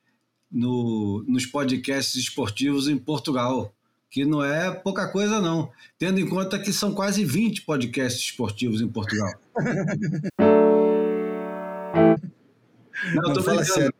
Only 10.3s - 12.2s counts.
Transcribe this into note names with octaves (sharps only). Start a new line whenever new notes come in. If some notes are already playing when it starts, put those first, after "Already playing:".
F#3 A3 D4 A4
E3 A3 E4 G4